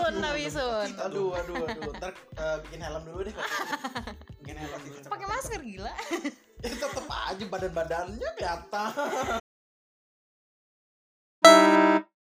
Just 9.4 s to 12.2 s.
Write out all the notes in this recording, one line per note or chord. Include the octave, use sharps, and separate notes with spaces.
G3 D#4 E4 E5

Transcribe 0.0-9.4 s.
Soon aduh, tapi aduh. soon. Aduh, aduh, aduh. Ntar eh, bikin helm dulu deh. bikin helm dulu. Pakai masker gila. Ya tetep aja badan-badannya kelihatan.